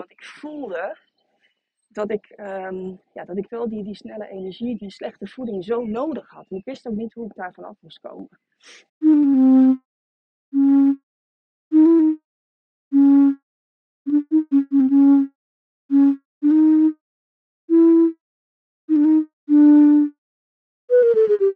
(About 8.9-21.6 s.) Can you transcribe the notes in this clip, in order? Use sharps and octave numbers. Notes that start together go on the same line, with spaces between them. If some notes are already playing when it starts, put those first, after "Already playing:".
D#4
D4
C#4
C4
C#4
D#4
E4
D#4
C#4
C#4
D4
D#4
C#4
C#4
C4
C#4
C#4
D4
D#4
E4
D#4
D4
D#4
D4
B4
A#4
A4
G#4
G4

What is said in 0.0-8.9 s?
Want ik voelde dat ik, um, ja, dat ik wel die, die snelle energie, die slechte voeding zo nodig had. En ik wist ook niet hoe ik daar vanaf moest komen.